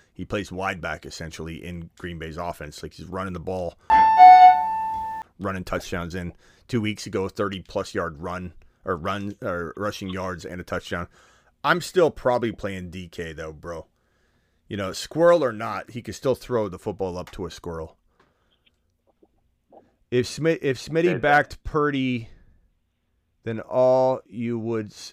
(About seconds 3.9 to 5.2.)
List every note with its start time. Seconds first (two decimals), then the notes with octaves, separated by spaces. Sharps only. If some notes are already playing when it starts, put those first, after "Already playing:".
Already playing: A5
4.18 F#5